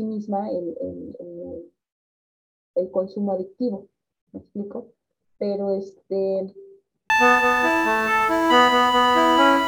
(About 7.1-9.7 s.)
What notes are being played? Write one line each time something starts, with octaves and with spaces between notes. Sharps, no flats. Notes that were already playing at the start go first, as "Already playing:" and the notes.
Already playing: A5
B3
B3
E4
A3
A4
E4
B3 B5
B3
B3
E4
C#4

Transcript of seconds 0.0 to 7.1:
misma el, consumo adictivo. ¿Me explico? Pero este,